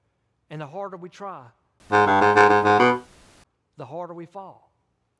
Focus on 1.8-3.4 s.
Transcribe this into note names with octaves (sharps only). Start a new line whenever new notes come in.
G#2
G2
G#2
G#2
G#2
G#2
B2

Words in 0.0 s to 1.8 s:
And the harder we try,